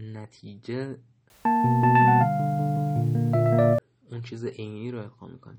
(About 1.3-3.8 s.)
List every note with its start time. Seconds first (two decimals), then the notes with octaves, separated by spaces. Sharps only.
1.45 A#3 A5
1.64 B2
1.83 B2 A5
1.95 A5
2.02 G3
2.08 F#5
2.21 D3 F5
2.39 D3
2.59 D3
2.77 D3
2.96 A#2
3.15 A#3
3.33 A#2 E5
3.46 E5
3.52 A#3
3.59 D5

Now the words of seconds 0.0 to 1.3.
نتیجه